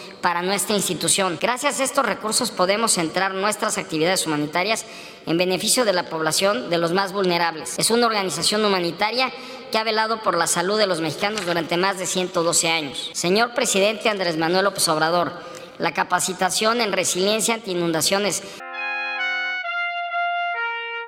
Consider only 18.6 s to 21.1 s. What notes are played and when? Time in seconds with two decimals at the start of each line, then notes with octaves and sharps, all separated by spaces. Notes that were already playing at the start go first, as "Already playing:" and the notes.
Already playing: C4 F4
18.73 G#5
19.19 F#5
19.63 F5
20.09 F5
20.55 A#4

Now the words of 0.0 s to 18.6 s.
para nuestra institución. Gracias a estos recursos podemos centrar nuestras actividades humanitarias en beneficio de la población de los más vulnerables. Es una organización humanitaria que ha velado por la salud de los mexicanos durante más de 112 años. Señor presidente Andrés Manuel López Obrador, la capacitación en resiliencia ante inundaciones